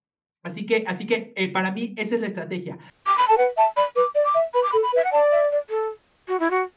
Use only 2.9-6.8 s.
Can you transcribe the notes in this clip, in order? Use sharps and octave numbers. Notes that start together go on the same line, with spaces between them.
D6
B5
A4 A5
B4 F#5
E5 A5
D5 B5
B4 D6
D5
D6
E5
B4 B5
D6
A4 B5
B5
B4
E5
F#5
D5 A5
E5
D5
A4
F#4
E4
F#4